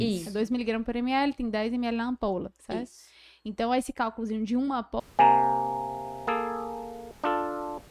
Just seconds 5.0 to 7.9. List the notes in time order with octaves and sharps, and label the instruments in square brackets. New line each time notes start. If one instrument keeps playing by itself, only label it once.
[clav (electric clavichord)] C3 A#3 [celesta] G#5 A#5
[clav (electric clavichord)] A#3 G#4 A4
D4 F4 A4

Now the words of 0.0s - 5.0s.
Isso. É 2 miligramas por ml, tem 10 ml na ampola, certo? Isso. Então, esse cálculozinho de uma